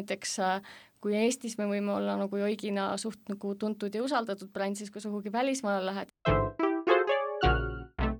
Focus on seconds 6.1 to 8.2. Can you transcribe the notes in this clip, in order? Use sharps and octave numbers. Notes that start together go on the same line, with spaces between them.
A1 G#2 D3 E3 C5 E5
E4 G4
F4 F#4 G#4 A4 C5
G#4 C#5 D5
A#1 A#2 C#3 F#4 F6 F#6
B1 C3 A3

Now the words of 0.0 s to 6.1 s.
näiteks äh, kui Eestis me võime olla nagu joigina suht nagu tuntud ja usaldatud bränd, siis kui sa kuhugi välismaale lähed,